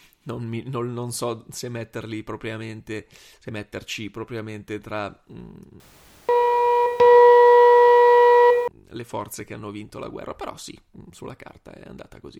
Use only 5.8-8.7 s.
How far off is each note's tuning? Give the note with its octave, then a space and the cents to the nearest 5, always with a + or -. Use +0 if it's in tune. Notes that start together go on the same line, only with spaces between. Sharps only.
B4 -45
B4 -40